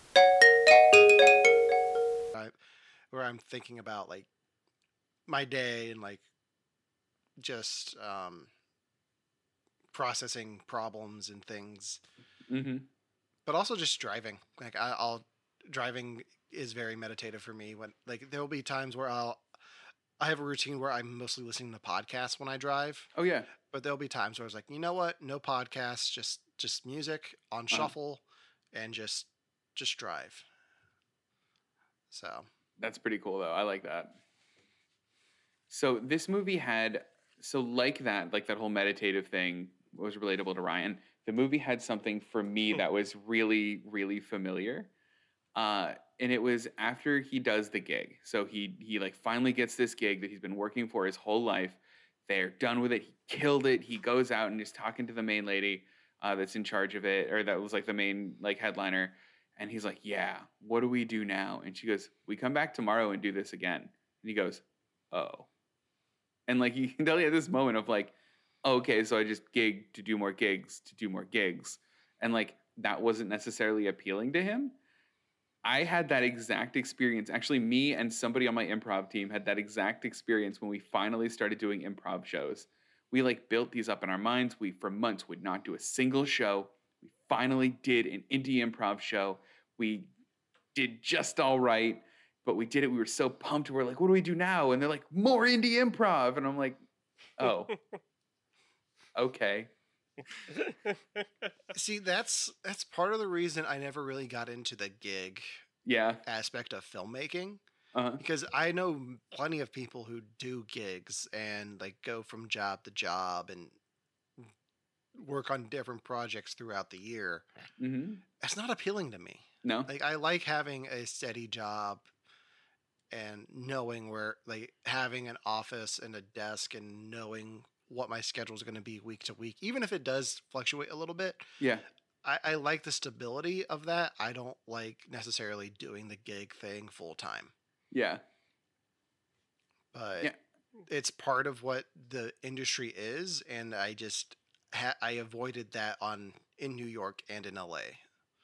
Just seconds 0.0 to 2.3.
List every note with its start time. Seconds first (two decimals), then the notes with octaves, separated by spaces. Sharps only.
0.16 C#5 F#5
0.41 A#4 A#6
0.67 D#5 F#5 D#7
0.93 G#4 D#7
1.09 D#7
1.19 C#5 F#5
1.27 D#7
1.45 A#4 C#7
1.69 C#5 F#5
1.95 A#4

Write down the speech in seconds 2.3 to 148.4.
I where I'm thinking about like my day and like just um, processing problems and things, Mm-hmm. but also just driving. Like I, I'll driving is very meditative for me. When like there will be times where I'll I have a routine where I'm mostly listening to podcasts when I drive, Oh yeah. but there'll be times where I was like, you know what, no podcasts, just just music on Uh-huh. shuffle, and just just drive. So That's pretty cool though. I like that. So this movie had so like that, like that whole meditative thing was relatable to Ryan. The movie had something for me that was really, really familiar. Uh, and it was after he does the gig. So he he like finally gets this gig that he's been working for his whole life. They're done with it. He killed it. He goes out and is talking to the main lady uh, that's in charge of it, or that was like the main like headliner. And he's like, "Yeah, what do we do now?" And she goes, "We come back tomorrow and do this again." And he goes, "Oh." And like you can tell you at this moment of like, okay, so I just gig to do more gigs to do more gigs, and like that wasn't necessarily appealing to him. I had that exact experience. Actually, me and somebody on my improv team had that exact experience when we finally started doing improv shows. We like built these up in our minds. We for months would not do a single show. We finally did an indie improv show. We did just all right, but we did it. We were so pumped. We are like, what do we do now? And they're like, more indie improv. And I'm like, oh, okay. See, that's that's part of the reason I never really got into the gig Yeah. aspect of filmmaking Uh-huh. because I know plenty of people who do gigs and like go from job to job and work on different projects throughout the year. hmm That's not appealing to me. No. Like I like having a steady job and knowing where like having an office and a desk and knowing what my schedule is going to be week to week, even if it does fluctuate a little bit. Yeah. I, I like the stability of that. I don't like necessarily doing the gig thing full time, Yeah. but Yeah. it's part of what the industry is, and I just ha- I avoided that on in New York and in LA.